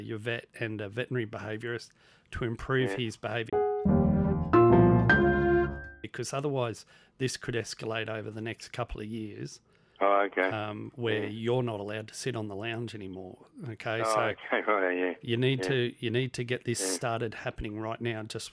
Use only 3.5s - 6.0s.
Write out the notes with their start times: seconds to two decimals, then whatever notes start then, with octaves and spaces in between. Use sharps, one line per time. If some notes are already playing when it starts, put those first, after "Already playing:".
3.53 G#4 F#5
3.85 F1 D#2 G3
4.53 A#2 F4 E6
4.70 C2 B2 F3
5.09 G1 C#2 F4 G6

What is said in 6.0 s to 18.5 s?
because otherwise this could escalate over the next couple of years, oh, okay. um, where Yeah. you're not allowed to sit on the lounge anymore. Okay, oh, so okay, right, yeah. you need Yeah. to you need to get this Yeah. started happening right now, just